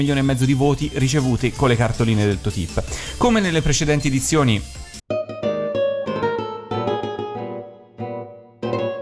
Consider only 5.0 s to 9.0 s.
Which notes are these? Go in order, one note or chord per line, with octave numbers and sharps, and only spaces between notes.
D#5
D#5
D#2 D#3 G#3 D5
C#5
D#2 D#3 G#3 C5
A4
A#4
A4
A#2 G3 B3 A4
G#4
G#4
G#4
A#2 G3 B3
A#2 G3 B3
A#2 G3 B3 C5
C5
C#5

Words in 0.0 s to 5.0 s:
milioni e mezzo di voti ricevuti con le cartoline del Totip come nelle precedenti edizioni